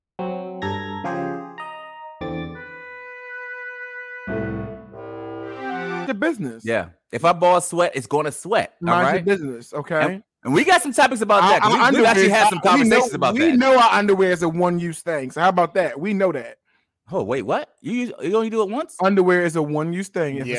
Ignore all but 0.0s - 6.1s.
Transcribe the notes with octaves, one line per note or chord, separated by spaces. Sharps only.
F#3 C4
G2 A4 A#5 G#6 A#6
C#3 F3 F4 G4 G#4 C5
D#5 A#5
E2 D3 C4 D6 A6
B4
C2 A2 A3
C2 A2
C4 G4
F3 F#5 A5 D6